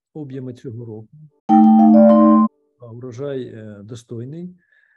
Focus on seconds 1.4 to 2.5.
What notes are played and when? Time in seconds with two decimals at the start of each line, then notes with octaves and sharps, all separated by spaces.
1.49 A3 D#4 G5
1.64 G5
1.79 F5
1.94 D5
2.09 A3 D#4 C6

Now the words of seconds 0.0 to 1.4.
об'єми цього року,